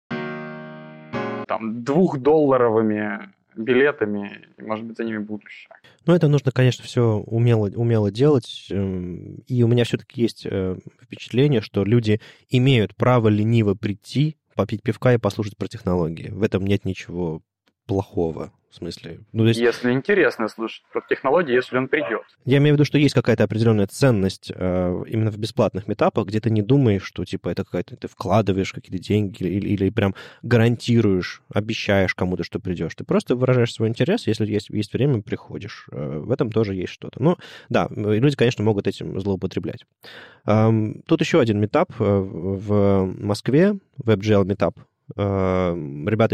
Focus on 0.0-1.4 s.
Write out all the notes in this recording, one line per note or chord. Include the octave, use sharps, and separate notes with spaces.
D#3 F#3 A#3 D#4
A#2 G#3 C#4 F#4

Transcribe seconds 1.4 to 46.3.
там двухдолларовыми билетами, может быть, за ними будущее. Ну, это нужно, конечно, все умело, умело делать. Эм, и у меня все-таки есть э, впечатление, что люди имеют право лениво прийти, попить пивка и послушать про технологии. В этом нет ничего плохого. В смысле, ну, есть... Если интересно слушать про технологии, если он придет. Я имею в виду, что есть какая-то определенная ценность э, именно в бесплатных метапах, где ты не думаешь, что типа это какая-то ты вкладываешь какие-то деньги или, или прям гарантируешь, обещаешь кому-то, что придешь. Ты просто выражаешь свой интерес, если есть, есть время, приходишь. Э, в этом тоже есть что-то. Ну, да, люди, конечно, могут этим злоупотреблять. Эм, тут еще один метап э, в Москве, WebGL метап Э, ребята